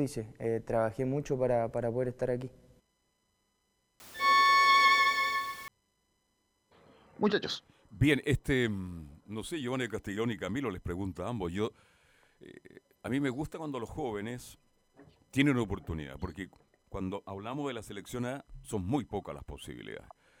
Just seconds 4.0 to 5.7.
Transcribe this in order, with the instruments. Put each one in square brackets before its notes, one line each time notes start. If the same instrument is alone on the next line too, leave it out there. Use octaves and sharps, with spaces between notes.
[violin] C#6 A6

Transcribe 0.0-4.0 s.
dices, eh, trabajé mucho para, para poder estar aquí.